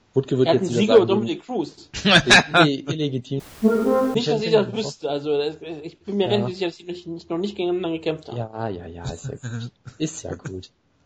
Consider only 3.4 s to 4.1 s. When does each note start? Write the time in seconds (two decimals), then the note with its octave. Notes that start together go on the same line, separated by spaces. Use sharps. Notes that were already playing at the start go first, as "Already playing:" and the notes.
3.62 A3
3.69 A#4
3.77 G#4
3.84 C4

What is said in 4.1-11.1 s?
nicht, dass ich das wüsste. Also ich bin mir ja. relativ sicher, dass sie nicht, noch nicht gegeneinander gekämpft haben. Ja, ja, ja, ist ja gut. ist ja gut.